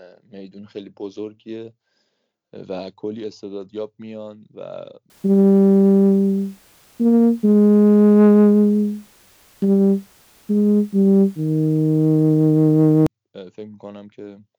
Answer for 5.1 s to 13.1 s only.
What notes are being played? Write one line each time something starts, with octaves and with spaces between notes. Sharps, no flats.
G3
A#3
G#3
G3
G#3
G3
D#3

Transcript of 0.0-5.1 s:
میدون خیلی بزرگیه و کلی استعدادیاب میان و